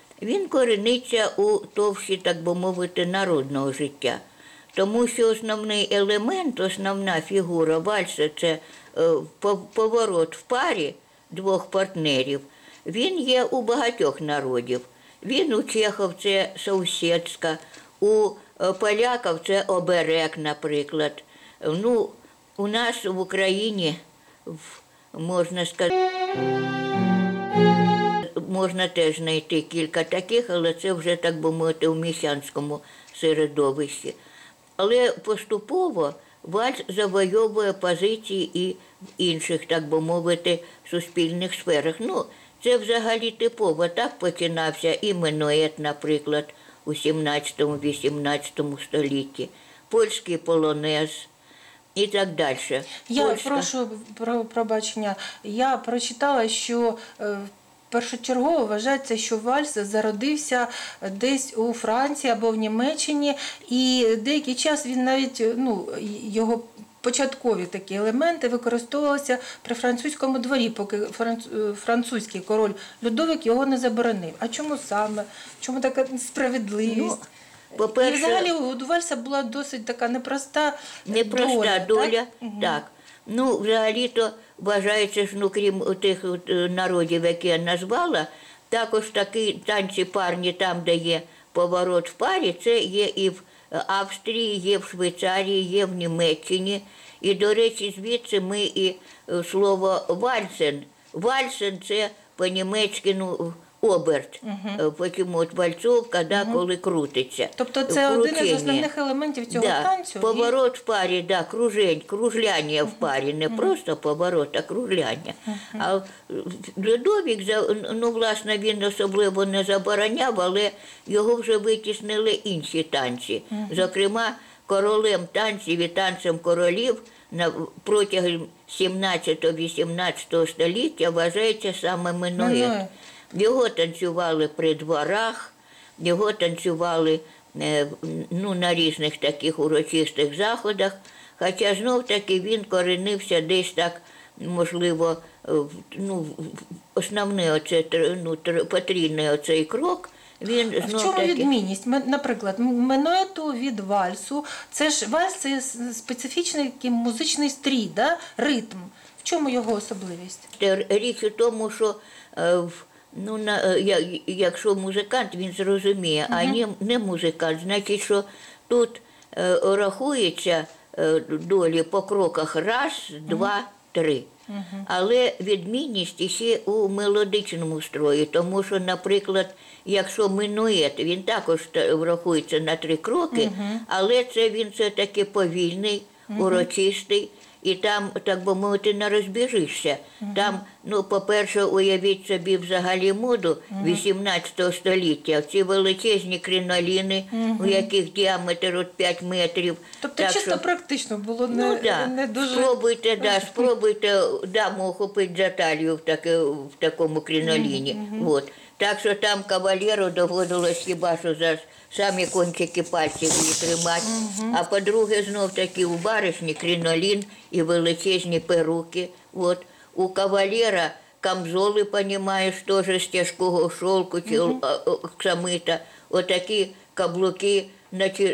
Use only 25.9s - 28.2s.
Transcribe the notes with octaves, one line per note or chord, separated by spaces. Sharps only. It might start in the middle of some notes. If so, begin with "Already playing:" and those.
Already playing: F#4
C3 E3 G4
A#2 F#3
A#2 F3 G#4
G#4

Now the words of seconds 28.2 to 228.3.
можна теж знайти кілька таких, але це вже, так би мовити, у міщанському середовищі. Але поступово вальс завойовує позиції і в інших, так би мовити, суспільних сферах. Ну, це взагалі типово. Так починався і минует, наприклад, у 17-18 столітті, польський полонез і так далі. Я Польська- прошу про пробачення. Я прочитала, що е, першочергово вважається, що вальс зародився десь у Франції або в Німеччині, і деякий час він навіть е, ну, його. Початкові такі елементи використовувалися при французькому дворі, поки франц- е, французький король Людовик його не заборонив. А чому саме? Чому така несправедливість? Ну, по-перше- І взагалі у Вальса була досить така непроста Непроста доля. доля, так? так. Ну, взагалі-то вважається, що ну, крім тих от, е, народів, які я назвала, також такі танці парні, там, де є поворот в парі, це є і в Австрії, є в Швейцарії, є в Німеччині. І, до речі, звідси ми і е, слово вальсен. Вальсен це по-німецьки ну, оберт. Е, Потім от вальцовка, да, коли крутиться. Тобто це один із основних елементів цього да, танцю. і- Поворот в парі, да, кружень, кружляння в парі, не просто поворот, а кружляння. А Людовік, ну, власне, він особливо не забороняв, але його вже витіснили інші танці. Зокрема, королем танців і танцем королів на, протягом 17-18 століття вважається саме минует. Його танцювали при дворах, його танцювали е, ну, на різних таких урочистих заходах. Хоча знов таки він коренився десь так, можливо, ну, основний оце, ну, тр- потрійний оцей крок. Він В знов чому таки, відмінність? Наприклад, м- минуету від вальсу. Це ж вальс це специфічний такий музичний стрій, да? ритм. В чому його особливість? Річ у тому, що е, в- ну, на, е, я- якщо музикант, він зрозуміє, а не, не музикант, значить, що тут е, рахується е, долі по кроках раз, два, три. Але відмінність іще у мелодичному строї, тому що, наприклад, якщо минует, він також та- рахується на три кроки, але це він все-таки повільний, урочистий. І там, так би мовити, не розбіжишся. Там, ну, по-перше, уявіть собі взагалі моду 18 століття, ці величезні криноліни, у яких діаметр от 5 метрів. Тобто Так чисто що- практично було не, Ну, да. не дуже. Спробуйте, да, спробуйте даму охопити за талію в, таке, в такому криноліні. От. Так що там кавалеру доводилось хіба що за самі кончики пальців її тримати. А по-друге, знов таки у баришні кринолін і величезні перуки. От. У кавалера камзоли, понімаєш, теж з тяжкого шовку чи а, о. Отакі каблуки на